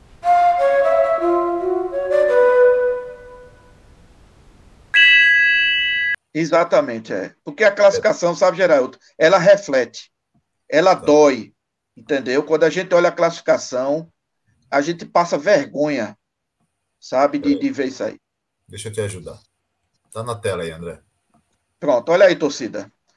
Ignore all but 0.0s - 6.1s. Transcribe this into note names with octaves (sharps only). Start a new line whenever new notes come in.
F5
C#5
E5
E5
F4
F#4
C#5
D5
B4
G#6 B6 E7 F#7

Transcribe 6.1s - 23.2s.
Exatamente, é. Porque a classificação, sabe, Geraldo, ela reflete, ela tá. dói, entendeu? Quando a gente olha a classificação, a gente passa vergonha, sabe, de, de ver isso aí. Deixa eu te ajudar. Tá na tela aí, André. Pronto, olha aí, torcida.